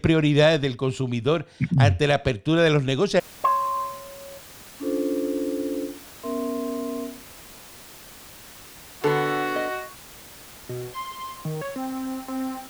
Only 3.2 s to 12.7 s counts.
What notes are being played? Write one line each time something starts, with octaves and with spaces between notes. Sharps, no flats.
C#5 C6
C#4 D4 F4 A4 C5
B3 C#4 A#4 E5 C6
D3 B3 F#4 A4
D#5
B2
C6
D#3
C#5
C4
C4